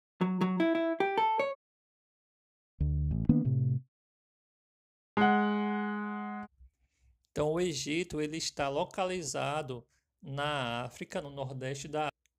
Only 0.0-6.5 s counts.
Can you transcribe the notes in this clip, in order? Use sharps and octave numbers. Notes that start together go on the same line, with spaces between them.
F#3
F#3
E4
E4
G4
A4
C#5
D2
A1
D#3 A#3 B3 D4
A2 C3
G#3 F#5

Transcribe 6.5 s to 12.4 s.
Então, o Egito ele está localizado na África, no nordeste da,